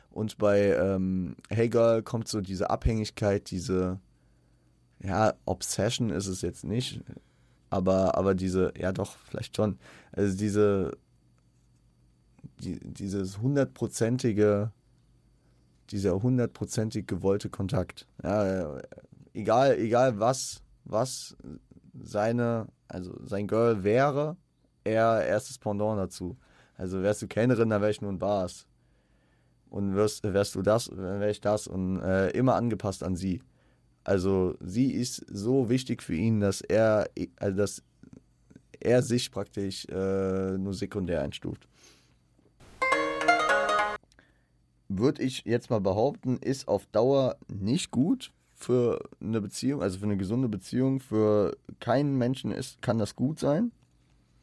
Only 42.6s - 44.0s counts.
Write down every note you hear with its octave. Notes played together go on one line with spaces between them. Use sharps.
C5
D#3 C#5
D#3
F5
D#5
G#3 C#5
D#5
G#3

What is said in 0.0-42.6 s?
Und bei ähm, Hey Girl kommt so diese Abhängigkeit, diese, ja, Obsession ist es jetzt nicht, aber, aber diese, ja doch, vielleicht schon, also diese, die, dieses hundertprozentige, dieser hundertprozentig gewollte Kontakt. Ja, egal, egal was, was seine, also sein Girl wäre, eher erstes Pendant dazu. Also wärst du Kellnerin, dann wär ich nur ein Bars. Und wirst, wärst du das, dann wär ich das und äh, immer angepasst an sie. Also sie ist so wichtig für ihn, dass er, also dass er sich praktisch äh, nur sekundär einstuft.